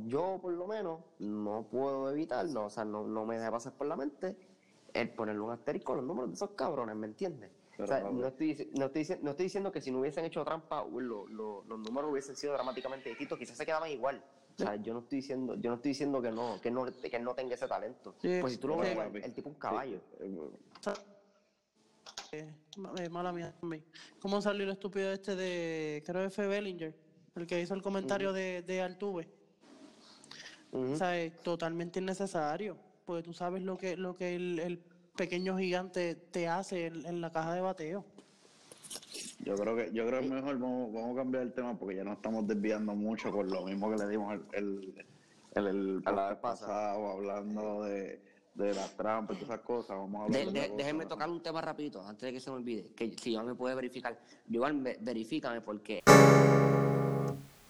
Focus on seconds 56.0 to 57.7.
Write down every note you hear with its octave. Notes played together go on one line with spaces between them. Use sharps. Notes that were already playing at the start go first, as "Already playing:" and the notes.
C#2 E3 G3 C#4 A4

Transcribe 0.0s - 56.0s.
yo por lo menos no puedo evitarlo, o sea, no, no me deja pasar por la mente el ponerle un asterisco a los números de esos cabrones, ¿me entiendes? o sea, Pero, no estoy, no, estoy, no estoy diciendo que si no hubiesen hecho trampa, lo- lo- los números hubiesen sido dramáticamente distintos, quizás se quedaban igual. O sea, yo no estoy diciendo, yo no estoy diciendo que no, que no, que él no tenga ese talento. Sí, pues si tú lo sí. ves, igual, el tipo es un caballo. Eh, ma- eh, mala mía también. ¿Cómo salió el estúpido este de, creo que fue Bellinger, el que hizo el comentario de, de Altuve? O sea, es totalmente innecesario, porque tú sabes lo que, lo que el, el pequeño gigante te hace en, en la caja de bateo. Yo creo que yo creo que mejor vamos, vamos a cambiar el tema porque ya nos estamos desviando mucho por lo mismo que le dimos el, el, el, el A la vez pasado hablando de, de las trampas y todas esas cosas. Vamos a hablar De- de, de- otra cosa, déjenme ¿no? tocar un tema rapidito, antes de que se me olvide, que si Iván me puede verificar. Ve- verifícame, porque